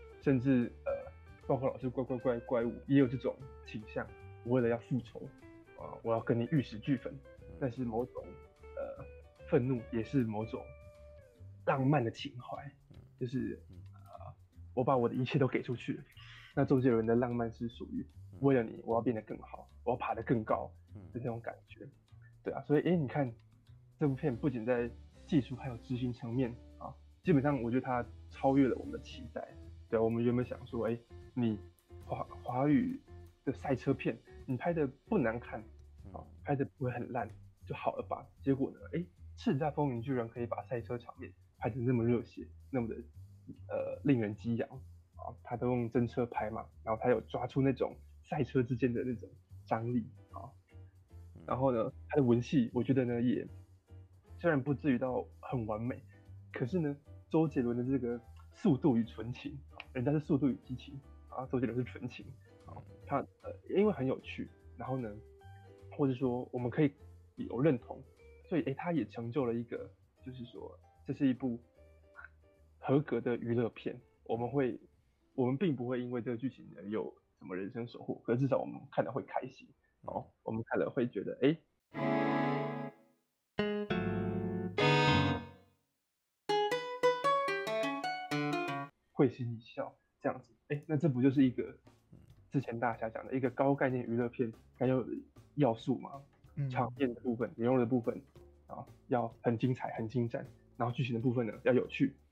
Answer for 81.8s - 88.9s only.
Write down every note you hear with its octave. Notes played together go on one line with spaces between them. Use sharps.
D3 A3 B3 C#4 E4 G#4
G#3
G#1 F3 F#3 A3
D3 B3 D#4 G#4 D#5
F#2 C#3 A#3 D4 C6
G#4
B4
B4
C#5
G4
A3
C#4
F#5
D3
F4
C#3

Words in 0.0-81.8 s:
甚至呃包括老师乖乖乖怪物也有这种倾向，为了要复仇啊，我要跟你玉石俱焚。但是某种呃愤怒，也是某种浪漫的情怀，就是呃我把我的一切都给出去了。那周杰伦的浪漫是属于为了你，我要变得更好，我要爬得更高的那种感觉。对啊，所以哎、欸，你看这部片不仅在技术还有执行层面啊，基本上我觉得它超越了我们的期待。对啊，我们原本想说，哎、欸，你华华语的赛车片，你拍的不难看啊，拍的不会很烂。就好了吧？结果呢？哎，叱咤风云居然可以把赛车场面拍的那么热血，那么的呃令人激昂啊！他都用真车拍嘛，然后他有抓出那种赛车之间的那种张力啊。嗯，然后呢，他的文戏我觉得呢也虽然不至于到很完美，可是呢，周杰伦的这个速度与纯情，人家是速度与激情啊，周杰伦是纯情，啊，他呃因为很有趣，然后呢，或者说我们可以有认同，所以诶，他也成就了一个，就是说这是一部合格的娱乐片，我们会我们并不会因为这个剧情呢有什么人生收获，可是至少我们看了会开心。哦，我们看了会觉得，哎，